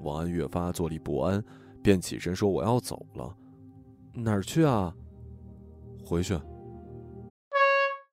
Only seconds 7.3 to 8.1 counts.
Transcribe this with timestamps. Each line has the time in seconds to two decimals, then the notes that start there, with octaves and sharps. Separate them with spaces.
7.54 C#5